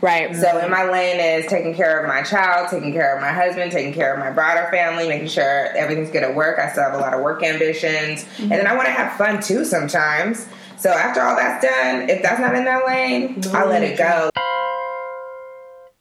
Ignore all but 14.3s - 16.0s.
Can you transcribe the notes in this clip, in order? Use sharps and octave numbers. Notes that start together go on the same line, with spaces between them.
C5 F5 B5